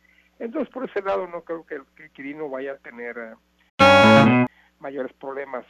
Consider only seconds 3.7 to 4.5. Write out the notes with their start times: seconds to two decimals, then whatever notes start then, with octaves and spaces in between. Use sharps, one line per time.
3.80 G2 C#4
4.03 A2
4.16 C#3
4.26 B2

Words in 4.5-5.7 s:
mayores problemas.